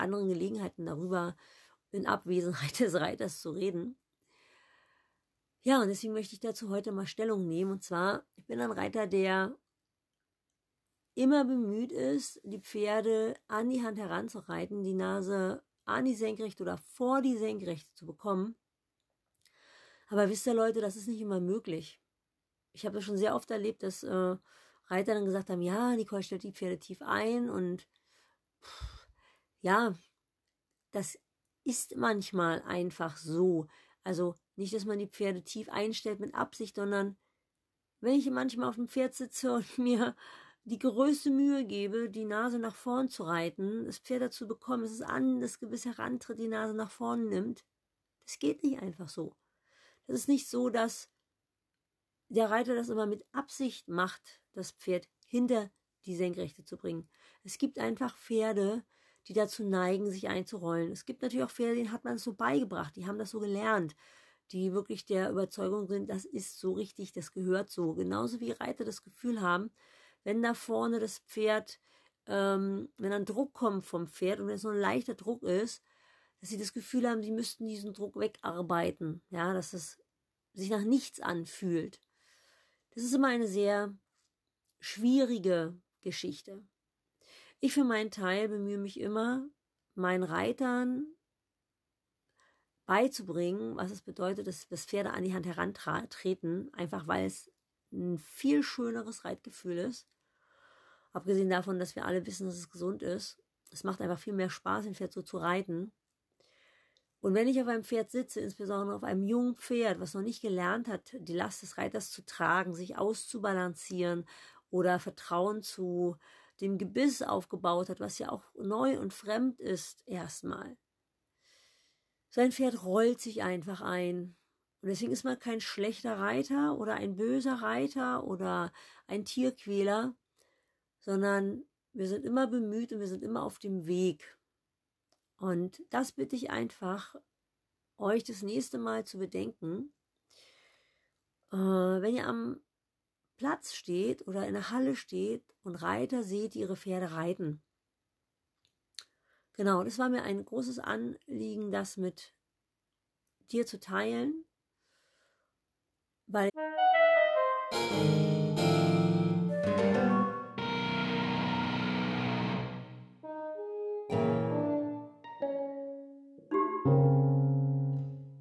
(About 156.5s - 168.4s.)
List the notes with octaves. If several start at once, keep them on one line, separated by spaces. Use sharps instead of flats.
D#4
F#5
E5
D#5
C5
A#3 B3 C#4 F4 G#4 A#4
G#2 D3 D#3
A2 D#3 F3 C4 D4 F4
D5
G2 G#3
G3 A#4 A5
A#2 G3 B3 C5
C#6
B1 A#4
D#4
G#4
A#2 C#3 E3 G5
D4
A#5
C#4
D#4 F#4 G4
C#3 C4 A#4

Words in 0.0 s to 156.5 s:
anderen Gelegenheiten darüber in Abwesenheit des Reiters zu reden. Ja, und deswegen möchte ich dazu heute mal Stellung nehmen. Und zwar, ich bin ein Reiter, der immer bemüht ist, die Pferde an die Hand heranzureiten, die Nase an die Senkrechte oder vor die Senkrechte zu bekommen. Aber wisst ihr Leute, das ist nicht immer möglich. Ich habe das schon sehr oft erlebt, dass äh, Reiter dann gesagt haben, ja, Nicole stellt die Pferde tief ein und pff, ja, das ist manchmal einfach so. Also nicht, dass man die Pferde tief einstellt mit Absicht, sondern wenn ich manchmal auf dem Pferd sitze und mir die größte Mühe gebe, die Nase nach vorn zu reiten, das Pferd dazu bekommen, dass es an das Gebiss herantritt, die Nase nach vorn nimmt, das geht nicht einfach so. Das ist nicht so, dass der Reiter das immer mit Absicht macht, das Pferd hinter die Senkrechte zu bringen. Es gibt einfach Pferde, die dazu neigen, sich einzurollen. Es gibt natürlich auch Pferde, denen hat man es so beigebracht, die haben das so gelernt, die wirklich der Überzeugung sind, das ist so richtig, das gehört so. Genauso wie Reiter das Gefühl haben, wenn da vorne das Pferd, ähm, wenn ein Druck kommt vom Pferd und wenn es so ein leichter Druck ist, dass sie das Gefühl haben, sie müssten diesen Druck wegarbeiten, ja, dass es sich nach nichts anfühlt. Das ist immer eine sehr schwierige Geschichte. Ich für meinen Teil bemühe mich immer, meinen Reitern beizubringen, was es bedeutet, dass, dass Pferde an die Hand herantreten, einfach weil es ein viel schöneres Reitgefühl ist. Abgesehen davon, dass wir alle wissen, dass es gesund ist. Es macht einfach viel mehr Spaß, ein Pferd so zu reiten. Und wenn ich auf einem Pferd sitze, insbesondere auf einem jungen Pferd, was noch nicht gelernt hat, die Last des Reiters zu tragen, sich auszubalancieren oder Vertrauen zu dem Gebiss aufgebaut hat, was ja auch neu und fremd ist erstmal. Sein Pferd rollt sich einfach ein. Und deswegen ist man kein schlechter Reiter oder ein böser Reiter oder ein Tierquäler, sondern wir sind immer bemüht und wir sind immer auf dem Weg. Und das bitte ich einfach euch das nächste Mal zu bedenken, äh, wenn ihr am Platz steht oder in der Halle steht und Reiter seht, die ihre Pferde reiten. Genau, das war mir ein großes Anliegen, das mit dir zu teilen, weil